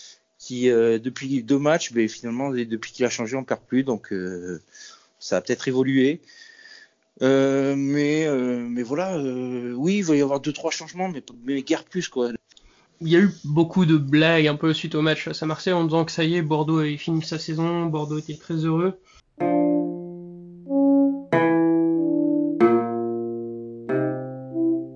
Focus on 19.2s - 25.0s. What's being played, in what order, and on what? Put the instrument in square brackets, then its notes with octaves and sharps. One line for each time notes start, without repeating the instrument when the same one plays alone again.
[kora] F3 [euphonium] D4
[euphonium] C#4
[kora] E3
[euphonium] D4
[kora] A#2
[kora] C3 [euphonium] D#4
[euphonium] E4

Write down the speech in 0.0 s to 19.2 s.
qui euh, depuis deux matchs, mais finalement depuis qu'il a changé, on perd plus, donc euh, ça a peut-être évolué. Euh, mais mais voilà, oui, il va y avoir deux trois changements, mais mais guère plus quoi. Il y a eu beaucoup de blagues un peu suite au match à Marseille en disant que ça y est, Bordeaux avait fini sa saison, Bordeaux était très heureux.